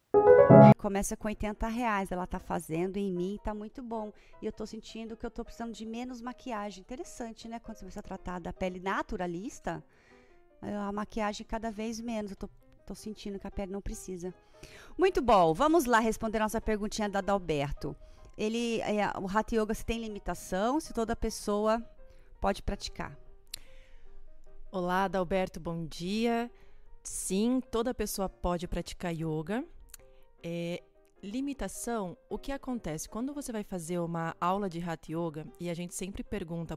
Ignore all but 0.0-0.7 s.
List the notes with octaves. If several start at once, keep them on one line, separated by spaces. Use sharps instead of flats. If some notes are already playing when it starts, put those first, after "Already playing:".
G#4
B4
C#5
C#3 G#3 C#4 E5